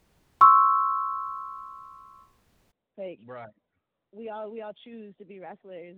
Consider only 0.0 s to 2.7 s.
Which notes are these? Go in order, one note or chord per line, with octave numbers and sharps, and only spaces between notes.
C6 C#6 E6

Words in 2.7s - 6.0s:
like Right. we all we all choose to be wrestlers.